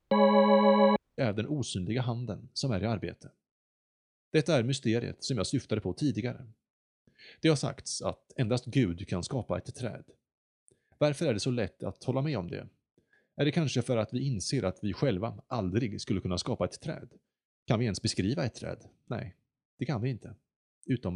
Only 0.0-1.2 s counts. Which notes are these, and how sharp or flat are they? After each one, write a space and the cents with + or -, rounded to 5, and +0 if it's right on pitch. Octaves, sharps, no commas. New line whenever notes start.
G#3 +0 C#5 +0 B5 +0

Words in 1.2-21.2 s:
är den osynliga handen som är i arbete. Detta är mysteriet som jag syftade på tidigare. Det har sagts att endast Gud kan skapa ett träd. Varför är det så lätt att hålla med om det? Är det kanske för att vi inser att vi själva aldrig skulle kunna skapa ett träd? Kan vi ens beskriva ett träd? Nej, det kan vi inte. Utom